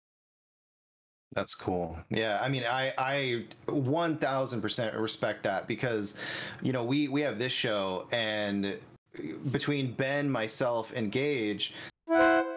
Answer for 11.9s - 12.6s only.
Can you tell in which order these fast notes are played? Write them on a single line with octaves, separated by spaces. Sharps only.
E4 F#5 C5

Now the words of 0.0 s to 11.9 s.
That's cool. Yeah, I mean, I I one thousand percent respect that because, you know, we we have this show and between Ben, myself, and Gage,